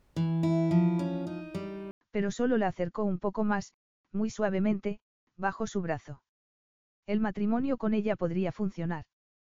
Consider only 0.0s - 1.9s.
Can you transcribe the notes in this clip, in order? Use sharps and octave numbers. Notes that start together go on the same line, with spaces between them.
E3
E4
F3
C#4
D#4
G3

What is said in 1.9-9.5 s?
pero solo la acercó un poco más, muy suavemente, bajo su brazo. El matrimonio con ella podría funcionar.